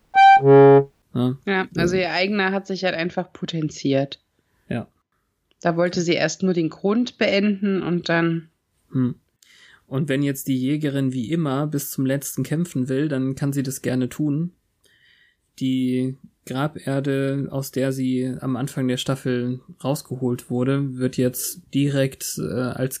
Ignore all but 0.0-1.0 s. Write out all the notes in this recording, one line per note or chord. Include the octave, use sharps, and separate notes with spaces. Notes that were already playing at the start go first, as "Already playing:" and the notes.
G5
C#3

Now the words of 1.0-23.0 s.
Ja, Ja, also ihr eigener hat sich halt einfach potenziert. ja. Da wollte sie erst nur den Grund beenden und dann. Hm. Und wenn jetzt die Jägerin wie immer bis zum letzten kämpfen will, dann kann sie das gerne tun. Die Graberde, aus der sie am Anfang der Staffel rausgeholt wurde, wird jetzt direkt äh, als